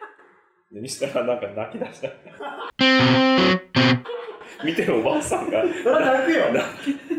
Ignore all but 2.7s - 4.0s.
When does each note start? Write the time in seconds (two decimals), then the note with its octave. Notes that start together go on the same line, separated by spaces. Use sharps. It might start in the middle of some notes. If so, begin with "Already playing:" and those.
2.81 C4
3.00 B2
3.38 F#3
3.76 B2 C4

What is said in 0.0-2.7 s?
で、にしたらなんか泣き出した。